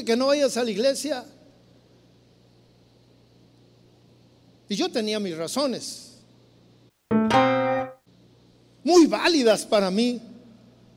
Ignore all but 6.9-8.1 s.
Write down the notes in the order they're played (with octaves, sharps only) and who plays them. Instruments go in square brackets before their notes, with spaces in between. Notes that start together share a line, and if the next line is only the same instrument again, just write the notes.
[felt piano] A3
[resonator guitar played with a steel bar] B2 C4 [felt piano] A#5